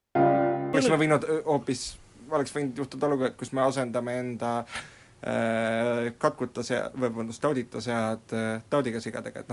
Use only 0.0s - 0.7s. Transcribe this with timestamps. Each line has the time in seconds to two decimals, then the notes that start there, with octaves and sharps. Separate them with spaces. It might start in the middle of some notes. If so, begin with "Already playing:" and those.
0.15 C#2 C#3 G3 F4